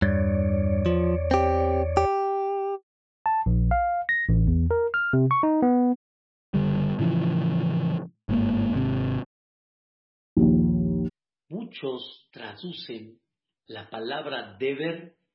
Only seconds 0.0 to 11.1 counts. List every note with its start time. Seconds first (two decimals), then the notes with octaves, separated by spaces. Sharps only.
0.02 E2 G2 C#5 D5
0.86 F3
1.31 C4 G4
1.97 G4
3.26 A5
3.46 A#1
3.71 F5
4.09 A#6
4.29 A1
4.47 E2
4.71 A#4
4.94 F6
5.13 C3
5.31 C#6
5.43 D#4
5.62 B3
6.54 F#1 B1 D3 G3
6.99 A2 C#3 E3 F3
8.29 G1 G#2 A#3
8.74 G#1 C3
10.37 A#1 D#2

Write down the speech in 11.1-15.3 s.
Muchos traducen la palabra deber